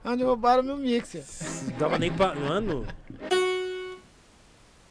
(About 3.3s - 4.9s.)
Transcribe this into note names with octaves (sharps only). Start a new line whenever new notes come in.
F#4